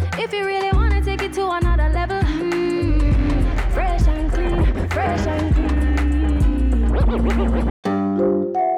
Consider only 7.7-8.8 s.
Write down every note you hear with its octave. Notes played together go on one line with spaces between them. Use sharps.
G2
F4 G4 C5
E5 F#5